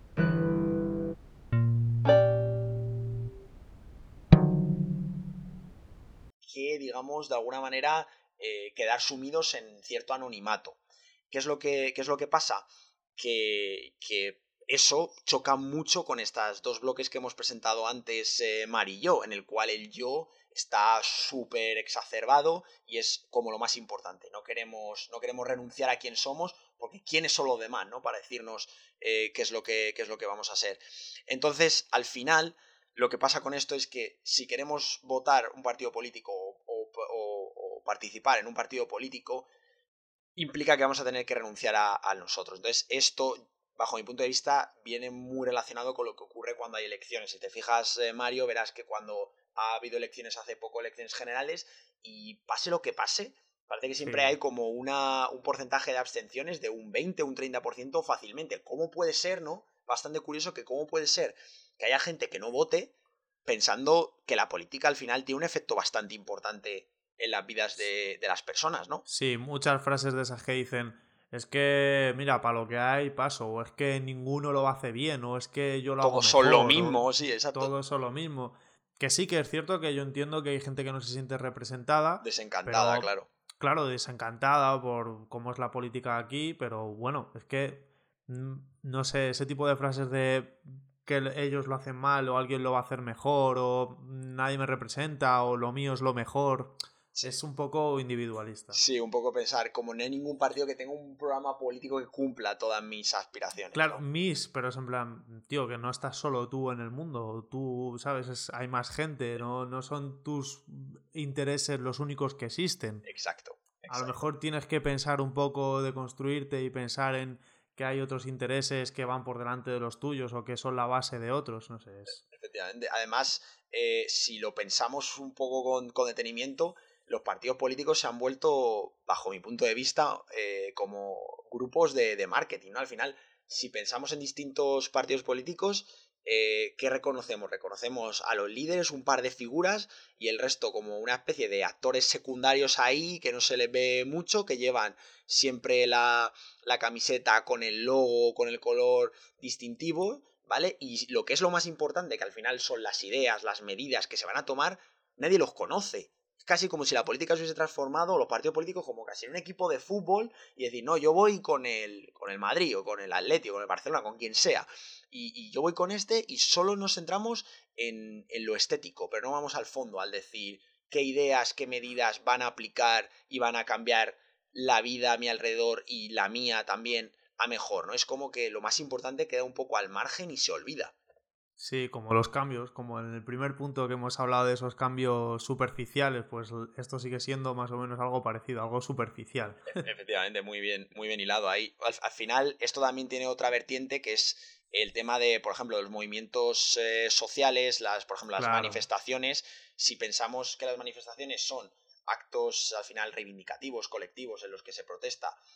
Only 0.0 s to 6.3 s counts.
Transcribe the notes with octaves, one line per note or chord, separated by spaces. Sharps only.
G1 E3 B4 F#6
A#2
C#4 G4 D5
D3 D#3 F3 F#3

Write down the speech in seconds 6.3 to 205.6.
que, digamos, de alguna manera eh, quedar sumidos en cierto anonimato. ¿Qué es lo que, es lo que pasa? Que, que, eso choca mucho con estos dos bloques que hemos presentado antes eh, Mar y yo, en el cual el yo está súper exacerbado y es como lo más importante. No queremos, no queremos renunciar a quién somos, porque quiénes son los demás, ¿no? Para decirnos eh, qué, es lo que, qué es lo que vamos a hacer. Entonces, al final, lo que pasa con esto es que si queremos votar un partido político o participar en un partido político, implica que vamos a tener que renunciar a, nosotros. Entonces, esto, bajo mi punto de vista, viene muy relacionado con lo que ocurre cuando hay elecciones. Si te fijas, eh, Mario, verás que cuando ha habido elecciones hace poco, elecciones generales, y pase lo que pase, parece que siempre hay como una, un porcentaje de abstenciones de un 20, un 30% fácilmente. ¿Cómo puede ser, no? Bastante curioso que cómo puede ser que haya gente que no vote pensando que la política al final tiene un efecto bastante importante en las vidas de, las personas, ¿no? Sí, muchas frases de esas que dicen, es que, mira, para lo que hay paso, o es que ninguno lo hace bien, o es que yo lo hago. Todos son lo mismo, sí, exacto. Todos son lo mismo. Que sí que es cierto que yo entiendo que hay gente que no se siente representada. Desencantada, claro. Claro, desencantada por cómo es la política aquí, pero bueno, es que, mm, no sé, ese tipo de frases de que ellos lo hacen mal o alguien lo va a hacer mejor o nadie me representa o lo mío es lo mejor es un poco individualista. Sí, un poco pensar, como no hay ningún partido que tenga un programa político que cumpla todas mis aspiraciones. Claro, mis, pero es en plan, tío, que no estás solo tú en el mundo, tú, sabes, hay más gente, no, no son tus intereses los únicos que existen. Exacto, A lo mejor tienes que pensar un poco de construirte y pensar en que hay otros intereses que van por delante de los tuyos o que son la base de otros, no sé. Efectivamente. Además, eh, si lo pensamos un poco con, con detenimiento, los partidos políticos se han vuelto, bajo mi punto de vista, eh, como grupos de, marketing, ¿no? Al final, si pensamos en distintos partidos políticos, eh, ¿qué reconocemos? Reconocemos a los líderes, un par de figuras, y el resto como una especie de actores secundarios ahí, que no se les ve mucho, que llevan siempre la, la camiseta con el logo, con el color distintivo, ¿vale? Y lo que es lo más importante, que al final son las ideas, las medidas que se van a tomar, nadie los conoce casi como si la política se hubiese transformado, los partidos políticos, como casi en un equipo de fútbol y decir, no, yo voy con el, con el Madrid o con el Atlético, con el Barcelona, con quien sea. Y, yo voy con este y solo nos centramos en, en lo estético, pero no vamos al fondo al decir qué ideas, qué medidas van a aplicar y van a cambiar la vida a mi alrededor y la mía también a mejor, ¿no? Es como que lo más importante queda un poco al margen y se olvida. Sí, como los cambios, como en el primer punto que hemos hablado de esos cambios superficiales, pues esto sigue siendo más o menos algo parecido, algo superficial. Efectivamente, muy bien, muy bien hilado ahí. Al, final, esto también tiene otra vertiente que es el tema de, por ejemplo, los movimientos eh, sociales, las, por ejemplo, las manifestaciones. Si pensamos que las manifestaciones son actos al final reivindicativos, colectivos, en los que se protesta,